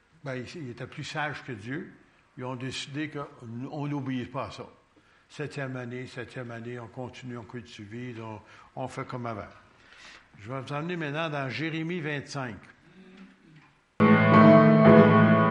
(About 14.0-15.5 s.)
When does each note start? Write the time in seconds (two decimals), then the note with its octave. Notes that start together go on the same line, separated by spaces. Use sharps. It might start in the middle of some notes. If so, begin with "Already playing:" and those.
Already playing: A2 E3 G#3
14.32 D#3 A3
14.85 A2 E3 G#3